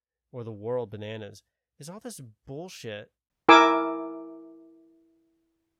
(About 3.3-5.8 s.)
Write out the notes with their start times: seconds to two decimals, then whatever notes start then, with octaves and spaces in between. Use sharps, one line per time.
3.49 E4 A#4 G#5 D6 E6